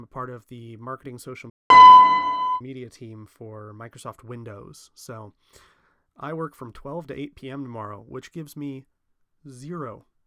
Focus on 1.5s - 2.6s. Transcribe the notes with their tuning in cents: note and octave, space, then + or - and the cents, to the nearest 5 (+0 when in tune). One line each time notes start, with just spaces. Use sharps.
B5 +30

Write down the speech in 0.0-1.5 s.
a part of the marketing social